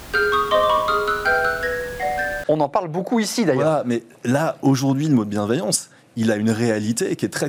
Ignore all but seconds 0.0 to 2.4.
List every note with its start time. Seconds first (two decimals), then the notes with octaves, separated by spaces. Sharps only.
0.14 G#4 F6 G6
0.32 C#6 D#6
0.51 C5 D#5 C6 D6
0.63 D6
0.69 B5 C#6
0.88 G#4 D#6 F6
1.08 E6 F#6
1.25 B4 E5 G5 F6 G6
1.44 E6 F#6
1.63 B4 G#6 A#6
2.00 D5 F#5 A#6 C7
2.18 G6 A6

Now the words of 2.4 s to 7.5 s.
On en parle beaucoup ici d'ailleurs. Voilà, mais là, aujourd'hui, le mot de bienveillance, il a une réalité qui est très